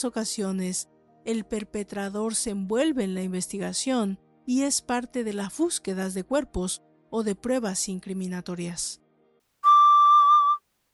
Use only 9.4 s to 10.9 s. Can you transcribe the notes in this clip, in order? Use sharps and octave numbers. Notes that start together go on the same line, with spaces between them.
D6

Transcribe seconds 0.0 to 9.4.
ocasiones el perpetrador se envuelve en la investigación y es parte de las búsquedas de cuerpos o de pruebas incriminatorias.